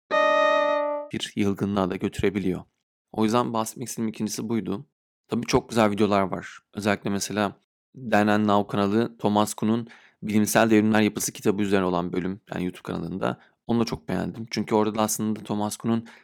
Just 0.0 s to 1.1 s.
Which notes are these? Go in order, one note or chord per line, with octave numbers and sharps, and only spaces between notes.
D4 D#5